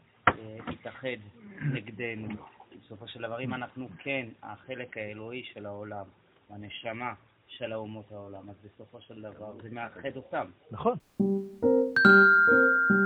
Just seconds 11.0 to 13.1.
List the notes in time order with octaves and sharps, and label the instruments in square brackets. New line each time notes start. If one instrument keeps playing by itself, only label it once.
[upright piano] G3
C4 A#4
[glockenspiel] G6
[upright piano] G3 [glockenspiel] F6
[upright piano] C4 A#4
G3